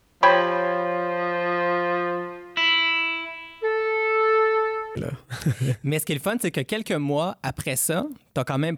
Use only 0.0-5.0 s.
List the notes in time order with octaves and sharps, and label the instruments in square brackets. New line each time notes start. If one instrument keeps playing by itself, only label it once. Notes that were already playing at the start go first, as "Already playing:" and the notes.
[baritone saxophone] F3 [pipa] G4 C#5 B5
[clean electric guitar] E4
[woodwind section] A4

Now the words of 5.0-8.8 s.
Là. Mais ce qui est le fun, c'est que quelques mois après ça, t'as quand même